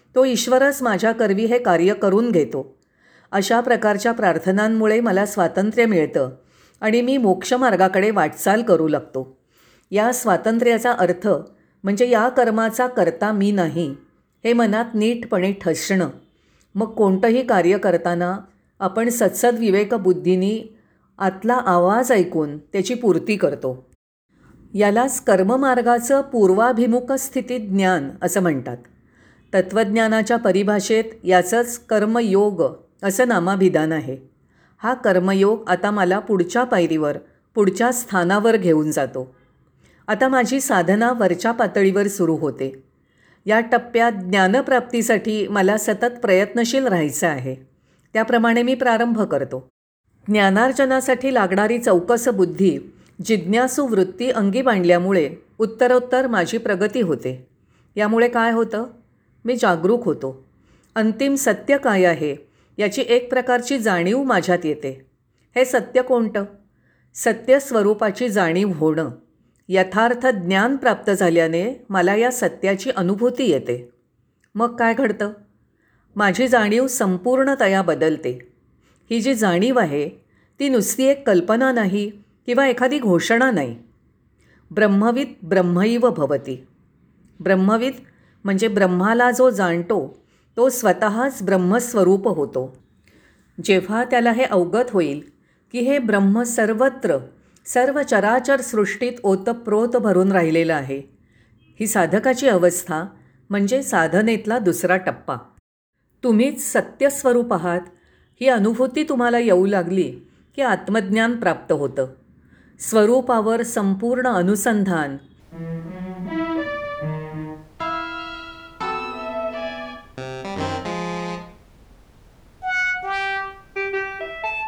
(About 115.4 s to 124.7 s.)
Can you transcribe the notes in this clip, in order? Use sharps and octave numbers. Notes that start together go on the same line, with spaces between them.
E3
F#3
E4
D5
D#3
E4 E5 F5 F6
B3 C4 F#4 A4 E6
E5
D5 G#5
C3
G3
F#2 D#3 C4
F3 G#3
F#5
G4
G4
G4
E5
A5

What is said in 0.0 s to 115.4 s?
तो ईश्वरच माझ्या करवी हे कार्य करून घेतो. अशा प्रकारच्या प्रार्थनांमुळे मला स्वातंत्र्य मिळतं. आणि मी मोक्षमार्गाकडे वाटचाल करू लागतो. या स्वातंत्र्याचा अर्थ म्हणजे या कर्माचा करता मी नाही हे मनात नीटपणे ठसणं. मग कोणतंही कार्य करताना आपण सत्सद विवेकबुद्धीनी आतला आवाज ऐकून त्याची पूर्ती करतो. यालाच कर्ममार्गाचं पूर्वाभिमुख स्थिती ज्ञान असं म्हणतात. तत्त्वज्ञानाच्या परिभाषेत याचंच कर्मयोग असं नामाभिधान आहे. हा कर्मयोग आता मला पुढच्या पायरीवर पुढच्या स्थानावर घेऊन जातो. आता माझी साधना वरच्या पातळीवर सुरू होते. या टप्प्यात ज्ञानप्राप्तीसाठी मला सतत प्रयत्नशील राहायचं आहे. त्याप्रमाणे मी प्रारंभ करतो. ज्ञानार्जनासाठी लागणारी चौकस बुद्धी जिज्ञासू वृत्ती अंगी बांधल्यामुळे उत्तरोत्तर माझी प्रगती होते. यामुळे काय होतं? मी जागरूक होतो. अंतिम सत्य काय आहे? याची एक प्रकारची जाणीव माझ्यात येते. हे सत्य कोणतं? सत्य स्वरूपाची जाणीव होणं. यथार्थ ज्ञान प्राप्त झाल्याने मला या सत्याची अनुभूती येते. मग काय घडतं? माझी जाणीव संपूर्णतया बदलते. ही जी जाणीव आहे ती नुसती एक कल्पना नाही किंवा एखादी घोषणा नाही. ब्रह्मविद ब्रह्मैव भवती. ब्रह्मविद म्हणजे ब्रह्माला जो जाणतो तो स्वतःच ब्रह्मस्वरूप होतो. जेव्हा त्याला हे अवगत होईल की हे ब्रह्म सर्वत्र सर्व चराचर सृष्टीत ओतप्रोत भरून राहिलेलं आहे ही साधकाची अवस्था म्हणजे साधनेतला दुसरा टप्पा. तुम्हीच सत्यस्वरूप आहात ही अनुभूती तुम्हाला येऊ लागली की आत्मज्ञान प्राप्त होतं. स्वरूपावर संपूर्ण अनुसंधान